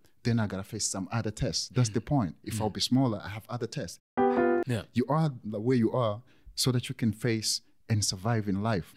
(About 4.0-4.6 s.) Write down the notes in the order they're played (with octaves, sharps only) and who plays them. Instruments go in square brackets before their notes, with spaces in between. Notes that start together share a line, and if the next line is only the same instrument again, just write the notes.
[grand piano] B3 [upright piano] G4
[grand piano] B3 [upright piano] F4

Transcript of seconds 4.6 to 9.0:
Mm. Yeah. You are the way you are so that you can face and survive in life.